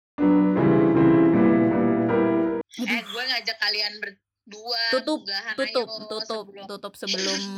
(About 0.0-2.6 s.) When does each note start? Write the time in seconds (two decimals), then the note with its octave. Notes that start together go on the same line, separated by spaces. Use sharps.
0.18 F#3 B3 D4
0.56 C#3 E3 G3 C4 E4
0.94 C#3 E3 G3 C4 E4
1.33 A#2 G3 B3 E4
1.71 A#2 G3 B3 E4
2.09 G3 B3 E4 G4 A#4
2.46 A#4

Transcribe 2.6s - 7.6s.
Eh gue ngajak kalian berdua Tutup, tutup, ayo tutup, sebelum- tutup sebelum